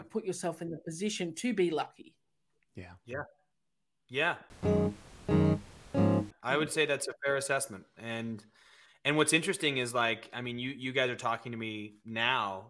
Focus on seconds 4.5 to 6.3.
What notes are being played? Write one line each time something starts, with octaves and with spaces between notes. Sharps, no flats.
F#2 D#3 G#3
F#2 D#3 G#3
G#2 F3 A#3 C#4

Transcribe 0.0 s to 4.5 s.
put yourself in the position to be lucky. Yeah. Yeah. Yeah.